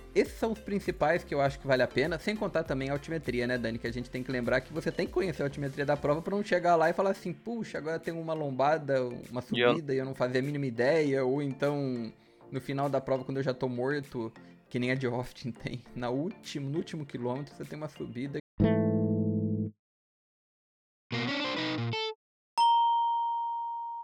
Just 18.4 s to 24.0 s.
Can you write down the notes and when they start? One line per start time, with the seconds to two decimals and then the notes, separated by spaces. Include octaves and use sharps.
18.60 G#2 E3 A3
21.12 B2 A#3
21.27 C#4 D4
21.40 D4 C5
21.57 D#4 B4
21.78 A#2
21.93 A4
22.58 A#5 G7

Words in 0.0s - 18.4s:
Esses são os principais que eu acho que vale a pena, sem contar também a altimetria, né, Dani? Que a gente tem que lembrar que você tem que conhecer a altimetria da prova para não chegar lá e falar assim, puxa, agora tem uma lombada, uma subida e eu... e eu não fazia a mínima ideia, ou então no final da prova, quando eu já tô morto, que nem a de Austin tem, na último, no último quilômetro você tem uma subida